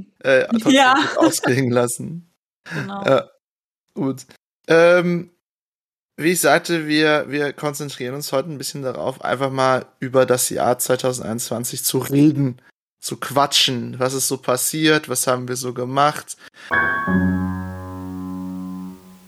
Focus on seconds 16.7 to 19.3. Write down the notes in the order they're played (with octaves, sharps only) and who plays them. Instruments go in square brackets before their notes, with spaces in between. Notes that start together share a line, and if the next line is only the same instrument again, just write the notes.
[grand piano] C#6 G6 G#6
F#2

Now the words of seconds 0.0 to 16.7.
äh, ja. ausklingen lassen. Genau. Äh, gut. Ähm, wie ich sagte, wir, wir konzentrieren uns heute ein bisschen darauf, einfach mal über das Jahr 2021 zu reden, zu quatschen. Was ist so passiert? Was haben wir so gemacht?